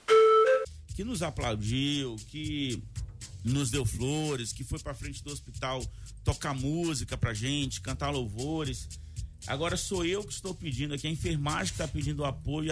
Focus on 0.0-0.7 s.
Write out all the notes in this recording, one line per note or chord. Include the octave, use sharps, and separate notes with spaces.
A4
C5